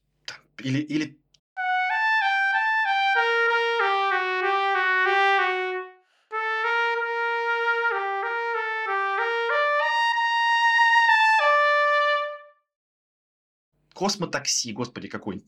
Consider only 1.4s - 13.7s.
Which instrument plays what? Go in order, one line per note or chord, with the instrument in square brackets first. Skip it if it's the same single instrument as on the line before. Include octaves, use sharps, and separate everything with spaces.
[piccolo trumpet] F#5
A5
G5
A5
G5
A#4
A#4
G4
F#4
G4
F#4
G4
F#4
A4
A#4
A#4
G4
A#4
A4
G4
A#4
D5
A#5
A#5
A5
D5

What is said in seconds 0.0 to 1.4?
там, или, или